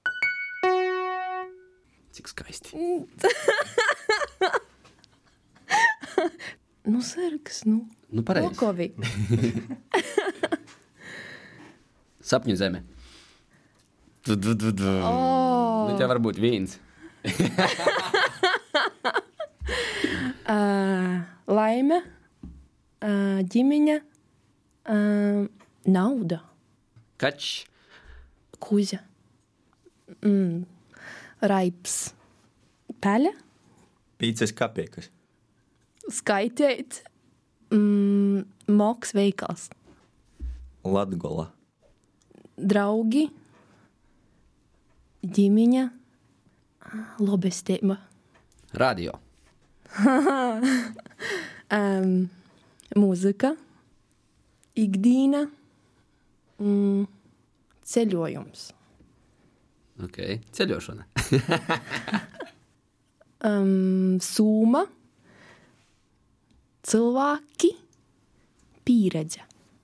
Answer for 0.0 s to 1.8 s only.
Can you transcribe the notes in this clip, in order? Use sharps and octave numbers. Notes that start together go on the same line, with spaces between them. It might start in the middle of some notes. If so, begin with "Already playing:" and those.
F#6
C#7
F#4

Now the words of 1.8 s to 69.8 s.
Cik skaisti. nu, sirgs, nu, Nu, pareizi. lokovi. Sapņu zeme. Du, du, du, du. Oh. Nu, tev var būt viens. Uh, laime, uh, ģimeņa, uh, nauda, Kačs, kuģa, mm, raips, peļa, pīcis kapiekas, skaitīt, mm, moks veikals, latgola, draugi, ģimeņa, lobestība, radio, um, mūzika, ikdiena, mm, ceļojums, okay. ceļošana, um, summa, cilvēki, pieredze.